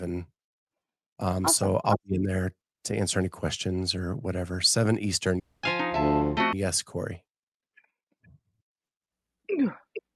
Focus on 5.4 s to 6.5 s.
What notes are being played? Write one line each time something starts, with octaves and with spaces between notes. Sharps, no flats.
F3 F5 G#5
D#4
D2 E5 A5
A3 C4 F#4 D#5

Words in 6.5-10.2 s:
yes, Corey.